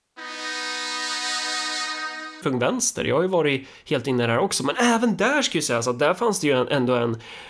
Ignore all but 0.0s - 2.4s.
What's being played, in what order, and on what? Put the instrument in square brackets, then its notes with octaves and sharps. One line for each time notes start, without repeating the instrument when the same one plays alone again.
[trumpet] B3 [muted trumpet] D#4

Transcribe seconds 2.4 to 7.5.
för Ung Vänster, jag har ju varit helt inne där också, men även där ska ju sägas att där fanns det ju ändå en,